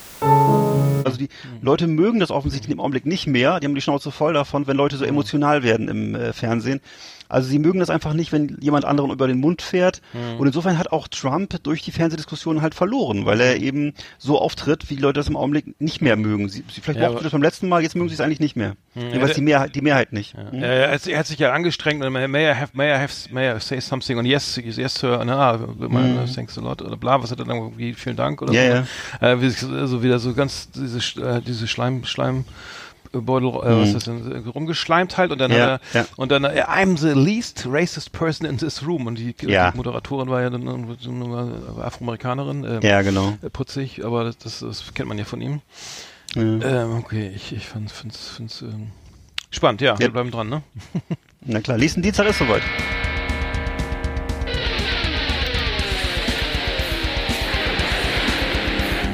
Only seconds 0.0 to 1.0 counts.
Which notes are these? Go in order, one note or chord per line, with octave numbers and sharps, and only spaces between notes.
C#3 A4 A5
E3 G#3
C#3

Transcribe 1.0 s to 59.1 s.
Also die mhm. Leute mögen das offensichtlich im Augenblick nicht mehr. Die haben die Schnauze voll davon, wenn Leute so mhm. emotional werden im äh, Fernsehen. Also sie mögen das einfach nicht, wenn jemand anderen über den Mund fährt. Mhm. Und insofern hat auch Trump durch die Fernsehdiskussion halt verloren, weil er eben so auftritt, wie die Leute das im Augenblick nicht mehr mögen. Sie, sie vielleicht ja, mochten das beim letzten Mal, jetzt mögen sie es eigentlich nicht mehr. Mhm. Jedenfalls die Mehrheit, die Mehrheit nicht. Ja. Mhm. Er, er, hat sich ja angestrengt, may I have, may I have, may I say something und yes, yes, sir, na, mhm. thanks a lot oder bla, was hat er dann irgendwie, vielen Dank oder ja, so. Ja. Äh, so wieder so ganz diese, äh, diese Schleim, Schleim, Beutel, äh, was mhm. ist das denn, rumgeschleimt halt und dann ja, er, ja. und dann äh, I'm the least racist person in this room und die, ja. die Moderatorin war ja dann äh, Afroamerikanerin. Ähm, ja, genau. Äh, putzig, aber das, das, das, kennt man ja von ihm. Ähm, okay, ich, ich finde es ähm, spannend, ja, wir bleiben dran, ne? Na klar, nächsten Dienstag ist soweit.